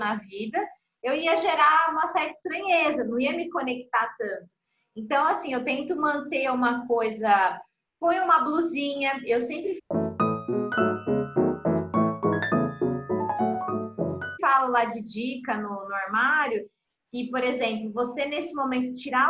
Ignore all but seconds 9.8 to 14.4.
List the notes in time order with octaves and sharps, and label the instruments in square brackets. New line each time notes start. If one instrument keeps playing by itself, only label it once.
[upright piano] F#2 E3 A3
A2 E3 A3 D#6
B2 G#3
F#6
G#2 F#3 A3 E6
E2 C#3 G#3
E2 D#3 F#3 A3
F#2 E3 A3
A2 E3 A3 C#6
G#2 E3 G#3 C#6
G#6
A6
E2 C#3 E3 A3 D#6
E2 C#3 F#3
G#2 F#3 A3 B5
A5
G#5
A2 F#3 A3 F#5
F#5
C#6
G#2 F#3 A3 D#6
F#2 C#3 E3 G#3
F#6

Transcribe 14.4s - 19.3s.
falo lá de dica no, no armário, que, por exemplo, você nesse momento tirar